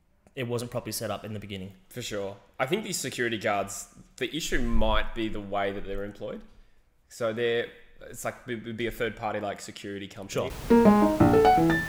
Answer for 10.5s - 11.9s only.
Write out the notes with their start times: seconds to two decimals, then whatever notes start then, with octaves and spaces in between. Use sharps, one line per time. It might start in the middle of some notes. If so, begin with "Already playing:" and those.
10.70 A#3
10.85 G#3
11.02 D#4
11.20 A#1
11.33 A4
11.45 F#5
11.57 E3
11.70 A6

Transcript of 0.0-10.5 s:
it wasn't properly set up in the beginning. For sure. I think these security guards, the issue might be the way that they're employed. So they're, it's like, it would be a third party like security company Sure.